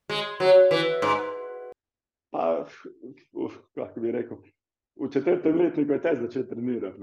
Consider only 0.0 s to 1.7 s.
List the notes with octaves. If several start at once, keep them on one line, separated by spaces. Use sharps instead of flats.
G#3
F#3
E3
G#2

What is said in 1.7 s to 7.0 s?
Pa, uf, kako bi rekel, v četrtem letniku je te začel trenirati.